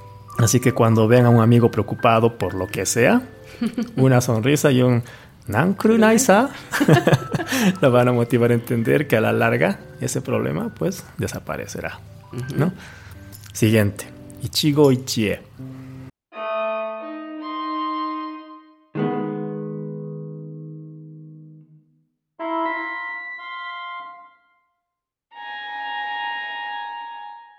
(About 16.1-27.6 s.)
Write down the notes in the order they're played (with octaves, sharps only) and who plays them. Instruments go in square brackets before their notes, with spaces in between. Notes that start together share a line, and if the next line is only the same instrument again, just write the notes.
[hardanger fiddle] A3 D#6
D#4
D#4 C6
[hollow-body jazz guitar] D#3 G#3 B3
[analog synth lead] E4 [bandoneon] F5 A#5 C6
[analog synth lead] B6
[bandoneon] F5 C6
[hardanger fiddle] G#5 A#5